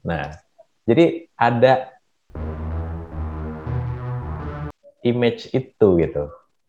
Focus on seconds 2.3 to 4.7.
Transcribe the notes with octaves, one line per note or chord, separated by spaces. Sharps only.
D#2
E2
D#2
B2
D#2
D3